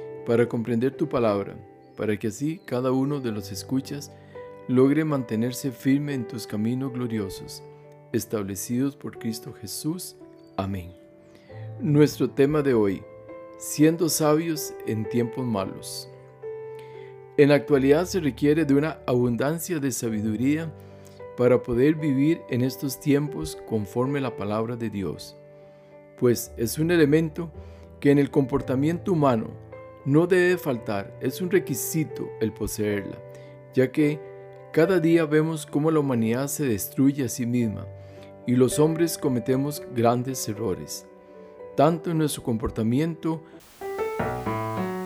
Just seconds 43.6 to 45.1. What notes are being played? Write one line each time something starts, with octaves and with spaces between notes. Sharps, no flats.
G4
A4
B1
A2
F#3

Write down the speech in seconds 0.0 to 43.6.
para comprender tu palabra, para que así cada uno de los escuchas logre mantenerse firme en tus caminos gloriosos, establecidos por Cristo Jesús. Amén. Nuestro tema de hoy, siendo sabios en tiempos malos. En la actualidad se requiere de una abundancia de sabiduría para poder vivir en estos tiempos conforme la palabra de Dios, pues es un elemento que en el comportamiento humano no debe faltar, es un requisito el poseerla, ya que cada día vemos cómo la humanidad se destruye a sí misma y los hombres cometemos grandes errores, tanto en nuestro comportamiento